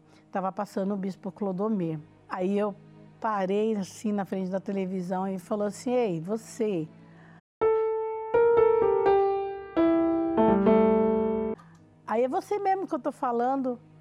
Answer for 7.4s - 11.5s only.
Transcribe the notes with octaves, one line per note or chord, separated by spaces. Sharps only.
A4
A#4
A4
G4
G4
E4
A3
G3
A3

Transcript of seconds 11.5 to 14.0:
Aí é você mesmo que eu tô falando